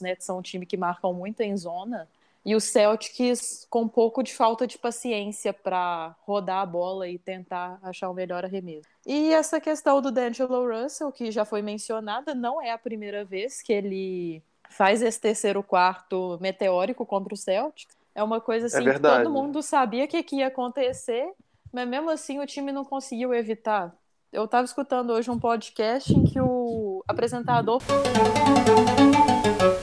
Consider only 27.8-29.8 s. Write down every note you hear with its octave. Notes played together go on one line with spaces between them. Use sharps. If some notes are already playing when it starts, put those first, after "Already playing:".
C#4
B3
A3
B3
D4
C#4
B3
A3
B3
B3
C#4
D4
B3
G#3
F#3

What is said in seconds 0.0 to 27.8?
Nets são um time que marcam muito em zona. e o Celtics com um pouco de falta de paciência para rodar a bola e tentar achar o melhor arremesso. E essa questão do D'Angelo Russell, que já foi mencionada, não é a primeira vez que ele faz esse terceiro quarto meteórico contra o Celtics. É uma coisa assim é que todo mundo sabia que, que ia acontecer, mas mesmo assim o time não conseguiu evitar. Eu estava escutando hoje um podcast em que o apresentador